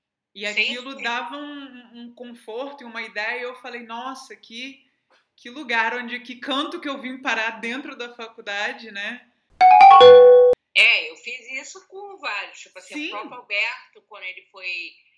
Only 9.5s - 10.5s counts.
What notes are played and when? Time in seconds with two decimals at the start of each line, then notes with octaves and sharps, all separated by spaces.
9.61 F#5
9.71 G#5
9.81 G5
9.91 C#6
10.01 B4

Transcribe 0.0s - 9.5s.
E aquilo sim. dava um, um, conforto e uma ideia, e eu falei, nossa, que, que lugar, onde que canto que eu vim parar dentro da faculdade, né?